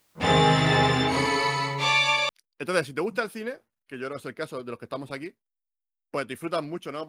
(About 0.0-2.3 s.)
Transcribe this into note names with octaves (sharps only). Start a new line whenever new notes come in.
E2 C3 D#3 G#3 C4 A6
C#3 A4 B5 C#7
C#5 D5 A5 D6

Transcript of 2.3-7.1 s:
Entonces, si te gusta el cine, que yo no es el caso de los que estamos aquí, pues disfrutan mucho, ¿no?